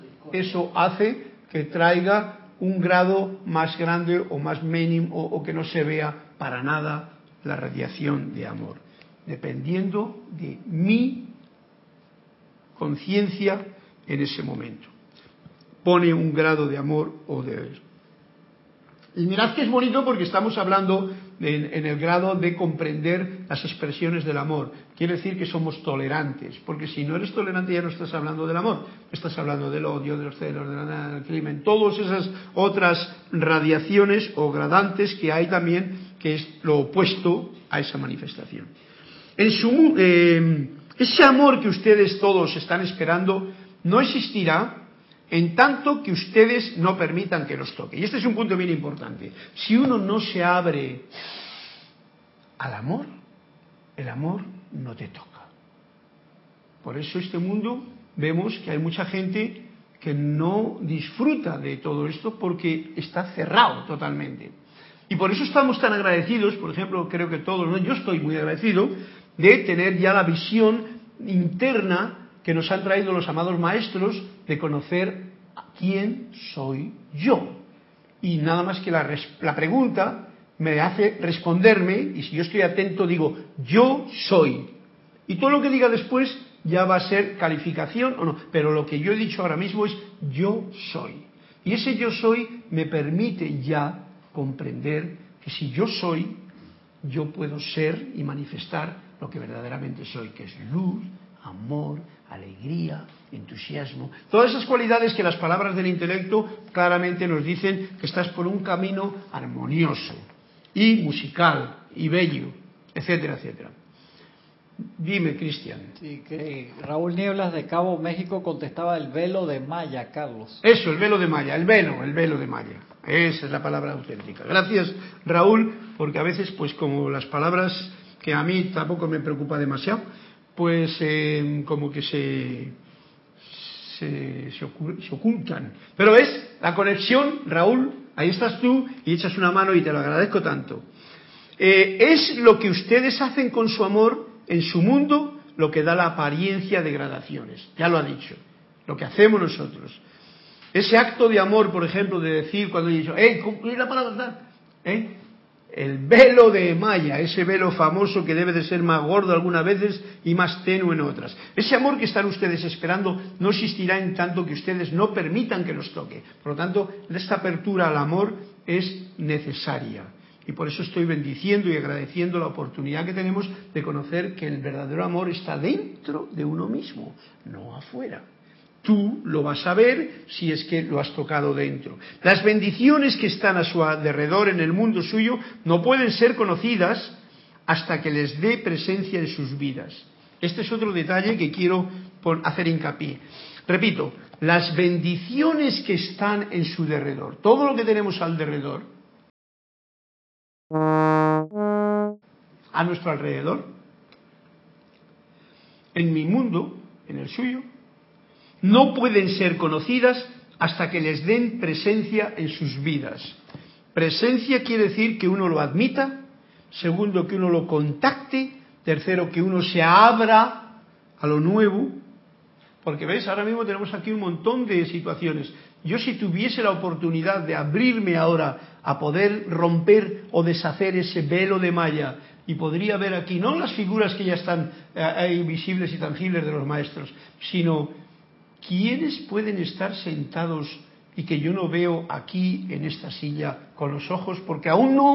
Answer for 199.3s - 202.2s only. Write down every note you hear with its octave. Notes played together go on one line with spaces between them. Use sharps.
D#3
G#3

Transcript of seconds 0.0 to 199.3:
eso hace que traiga un grado más grande o más mínimo o, que no se vea para nada la radiación de amor, dependiendo de mi conciencia en ese momento. Pone un grado de amor o de... Y mirad que es bonito porque estamos hablando en, el grado de comprender las expresiones del amor. Quiere decir que somos tolerantes, porque si no eres tolerante ya no estás hablando del amor, estás hablando del odio, de los celos, del crimen, todas esas otras radiaciones o gradantes que hay también, que es lo opuesto a esa manifestación. En su, eh, ese amor que ustedes todos están esperando no existirá en tanto que ustedes no permitan que los toque. Y este es un punto bien importante. Si uno no se abre al amor, el amor no te toca. Por eso este mundo vemos que hay mucha gente que no disfruta de todo esto porque está cerrado totalmente. Y por eso estamos tan agradecidos, por ejemplo, creo que todos, yo estoy muy agradecido de tener ya la visión interna que nos han traído los amados maestros de conocer quién soy yo. Y nada más que la, la pregunta me hace responderme y si yo estoy atento digo, yo soy. Y todo lo que diga después ya va a ser calificación o no, pero lo que yo he dicho ahora mismo es yo soy. Y ese yo soy me permite ya comprender que si yo soy, yo puedo ser y manifestar lo que verdaderamente soy, que es luz, amor, alegría, entusiasmo, todas esas cualidades que las palabras del intelecto claramente nos dicen que estás por un camino armonioso y musical y bello, etcétera, etcétera. Dime, Cristian. Sí, que Raúl Nieblas de Cabo México contestaba el velo de Maya, Carlos. Eso, el velo de Maya, el velo, el velo de Maya. Esa es la palabra auténtica. Gracias, Raúl, porque a veces, pues como las palabras que a mí tampoco me preocupa demasiado, pues em, como que se, se, ocultan. Pero ves, la conexión, Raúl, ahí estás tú y echas una mano y te lo agradezco tanto. Eh, es lo que ustedes hacen con su amor en su mundo lo que da la apariencia de gradaciones. Ya lo ha dicho. Lo que hacemos nosotros. Ese acto de amor, por ejemplo, de decir cuando he dicho, ¡eh, la palabra! ¿Eh? El velo de Maya, ese velo famoso que debe de ser más gordo algunas veces y más tenue en otras. Ese amor que están ustedes esperando no existirá en tanto que ustedes no permitan que los toque. Por lo tanto, esta apertura al amor es necesaria. Y por eso estoy bendiciendo y agradeciendo la oportunidad que tenemos de conocer que el verdadero amor está dentro de uno mismo, no afuera. Tú lo vas a ver si es que lo has tocado dentro. Las bendiciones que están a su alrededor en el mundo suyo no pueden ser conocidas hasta que les dé presencia en sus vidas. Este es otro detalle que quiero hacer hincapié. Repito, las bendiciones que están en su derredor, todo lo que tenemos al derredor,